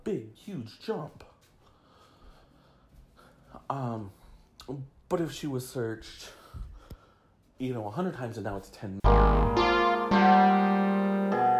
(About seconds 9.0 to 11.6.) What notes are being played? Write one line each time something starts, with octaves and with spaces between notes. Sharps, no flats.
G#1 G3 G#3 A#3
F3 F4 D6
F3 G3 C5 F#5
B2 G#4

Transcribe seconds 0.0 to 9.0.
big, huge jump. Um, but if she was searched, you know, 100 times and now it's 10